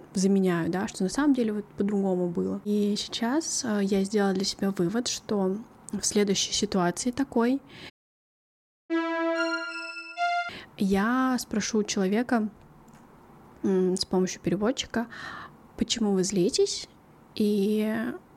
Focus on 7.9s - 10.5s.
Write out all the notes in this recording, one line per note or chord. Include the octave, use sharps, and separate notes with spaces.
E4
F6
E7
F5